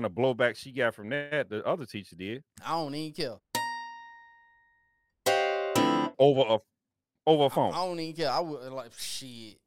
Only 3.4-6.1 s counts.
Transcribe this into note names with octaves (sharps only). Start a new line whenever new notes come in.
A#5
G4 C5 C#5 D#5 F5 F#5
D3 E3 F3 A3 C4 E4